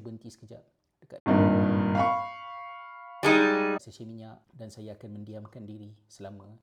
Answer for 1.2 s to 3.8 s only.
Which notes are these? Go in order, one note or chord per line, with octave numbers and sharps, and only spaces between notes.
G#1 G2 A#2
F5 B5 C#6
G3 G#3 D#4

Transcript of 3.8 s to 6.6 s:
stesen minyak dan saya akan mendiamkan diri selama